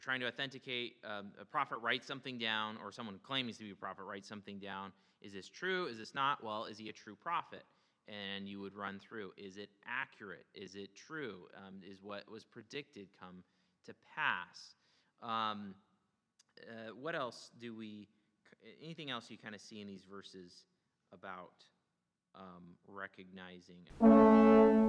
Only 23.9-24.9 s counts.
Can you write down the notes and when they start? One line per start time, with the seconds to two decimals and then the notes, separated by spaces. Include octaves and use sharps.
24.01 A3 C#4